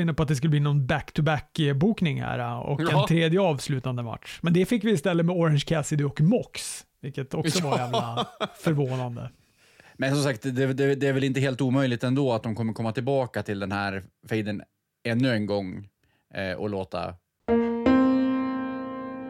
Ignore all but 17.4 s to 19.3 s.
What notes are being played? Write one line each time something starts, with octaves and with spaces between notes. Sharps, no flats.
A#3
C4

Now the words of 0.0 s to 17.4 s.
inne på att det skulle bli någon back-to-back-bokning här och Ja. en tredje avslutande match. Men det fick vi istället med Orange Cassidy och Mox, vilket också var Ja. jävla förvånande. Men som sagt, det, det, det är väl inte helt omöjligt ändå att de kommer komma tillbaka till den här fejden ännu en gång eh, och låta